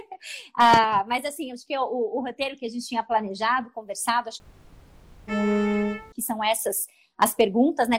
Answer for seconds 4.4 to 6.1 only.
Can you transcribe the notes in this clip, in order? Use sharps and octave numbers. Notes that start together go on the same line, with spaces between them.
G#3 A4